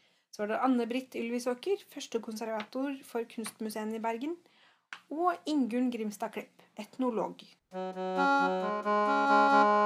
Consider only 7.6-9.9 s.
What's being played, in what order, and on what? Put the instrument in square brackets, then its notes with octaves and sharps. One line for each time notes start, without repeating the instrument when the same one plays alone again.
[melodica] F#3
F#3
C#4
F#3
G#3
G#3
C#4
G#3
G#3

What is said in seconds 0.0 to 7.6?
Så var det Anne-Britt Ylvisåker, førstekonservator for Kunstmuseet i Bergen. Og Ingunn Grimstad Klepp, etnolog,